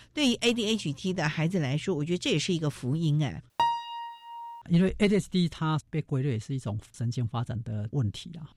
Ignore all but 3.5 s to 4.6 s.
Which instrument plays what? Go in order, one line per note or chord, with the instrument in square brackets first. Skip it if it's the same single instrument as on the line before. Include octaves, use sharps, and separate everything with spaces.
[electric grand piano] A#5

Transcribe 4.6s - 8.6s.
因为 ADHD 它被归类是一种神经发展的问题啊。